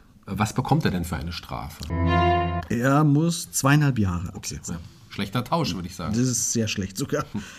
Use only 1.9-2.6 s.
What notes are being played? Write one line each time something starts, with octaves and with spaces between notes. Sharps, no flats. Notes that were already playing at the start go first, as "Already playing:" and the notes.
Already playing: F2 E3
F4